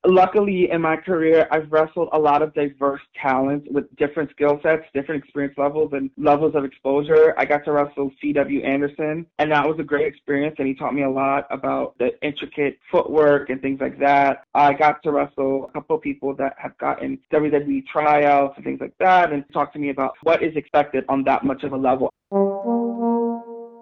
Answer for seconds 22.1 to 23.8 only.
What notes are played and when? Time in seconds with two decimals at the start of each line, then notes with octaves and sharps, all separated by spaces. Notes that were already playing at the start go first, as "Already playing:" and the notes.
22.32 G3
22.66 A#3
22.98 A#3